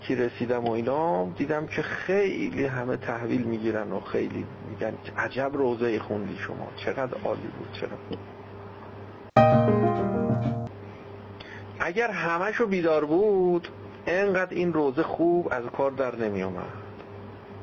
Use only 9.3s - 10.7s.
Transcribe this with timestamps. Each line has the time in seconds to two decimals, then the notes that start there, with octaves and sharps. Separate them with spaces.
9.36 A#2 D#5 G5
9.52 A#2
9.68 G#3
9.83 F4
9.99 G3
10.14 A#3
10.29 A#2
10.45 A#2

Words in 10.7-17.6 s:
اگر همشو بیدار بود انقدر این روزه خوب از کار در نمی آمد